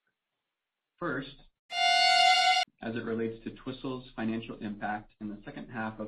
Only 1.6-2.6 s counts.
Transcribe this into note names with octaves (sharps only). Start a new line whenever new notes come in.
F5 F#5